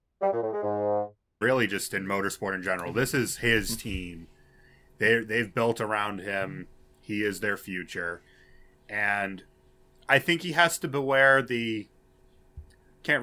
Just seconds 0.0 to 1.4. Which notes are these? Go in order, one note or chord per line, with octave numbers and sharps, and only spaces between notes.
G3
A#2
A2
G#3
G#2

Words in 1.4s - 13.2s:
really just in motorsport in general. This is his team. They they've built around him. He is their future, and I think he has to beware the. Can't